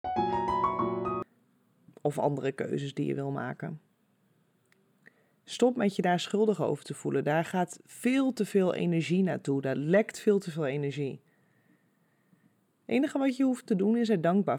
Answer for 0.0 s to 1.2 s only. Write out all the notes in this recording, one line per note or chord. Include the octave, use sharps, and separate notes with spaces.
F#5
A#2 F#3 G#5
A#5
B5
C#6
A#2 F#3 C#6
D#6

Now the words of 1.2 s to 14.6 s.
Of andere keuzes die je wil maken. Stop met je daar schuldig over te voelen. Daar gaat veel te veel energie naartoe. Daar lekt veel te veel energie. Het enige wat je hoeft te doen is er dankbaar